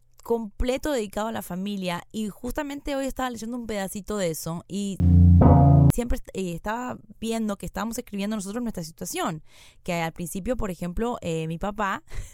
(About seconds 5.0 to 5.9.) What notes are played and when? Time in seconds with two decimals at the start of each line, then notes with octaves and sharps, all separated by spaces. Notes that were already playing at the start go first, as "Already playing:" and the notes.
Already playing: F2 D3
5.41 E2 C#3 B3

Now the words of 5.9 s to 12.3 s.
siempre eh, estaba viendo que estábamos escribiendo nosotros nuestra situación, que al principio, por ejemplo, eh, mi papá,